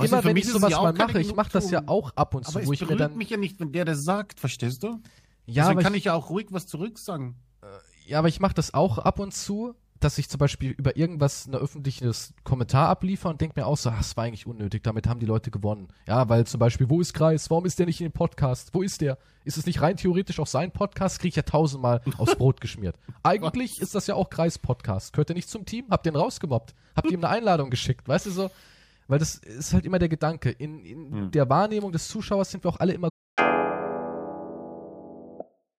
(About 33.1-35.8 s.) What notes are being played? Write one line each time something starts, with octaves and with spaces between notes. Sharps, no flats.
G1 E2 D4 G#4 F5 G5